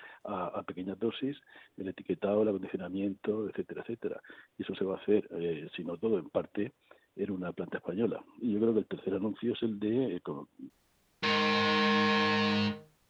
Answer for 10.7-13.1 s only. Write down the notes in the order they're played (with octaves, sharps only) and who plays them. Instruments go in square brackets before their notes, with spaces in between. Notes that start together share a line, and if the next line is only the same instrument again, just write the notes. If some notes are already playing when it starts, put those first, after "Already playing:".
[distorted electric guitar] G#2 [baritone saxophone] D#3